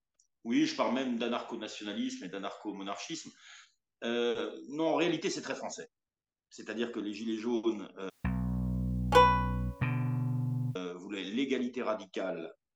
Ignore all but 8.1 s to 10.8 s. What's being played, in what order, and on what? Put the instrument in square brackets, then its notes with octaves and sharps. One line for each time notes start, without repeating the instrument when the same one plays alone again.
[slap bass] B1
[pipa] C#4 B4
[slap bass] B2 D3